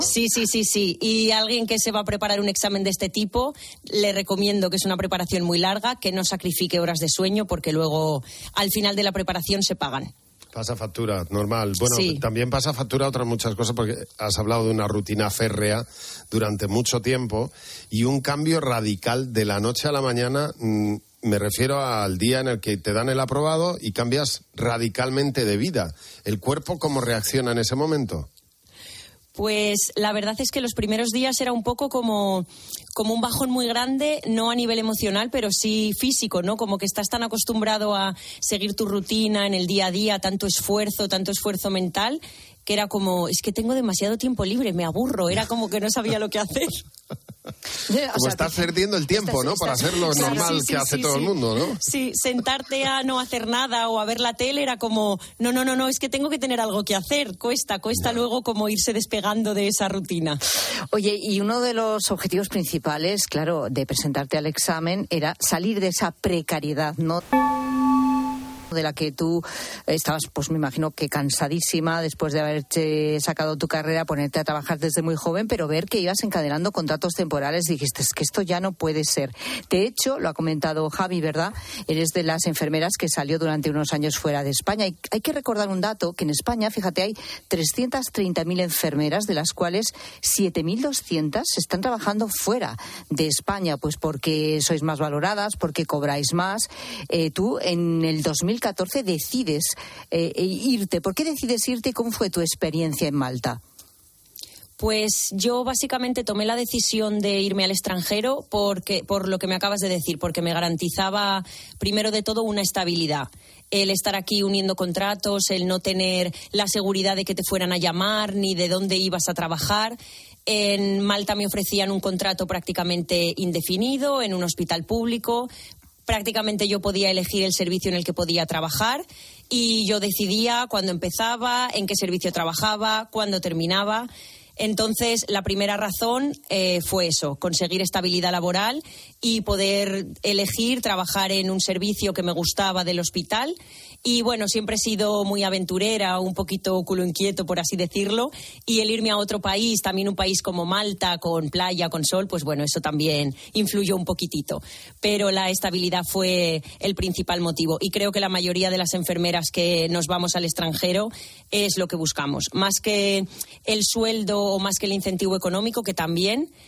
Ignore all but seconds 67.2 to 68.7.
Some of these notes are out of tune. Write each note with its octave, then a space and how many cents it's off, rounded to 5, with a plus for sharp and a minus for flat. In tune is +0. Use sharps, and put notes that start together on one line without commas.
C4 -5 A5 -20 C#6 +45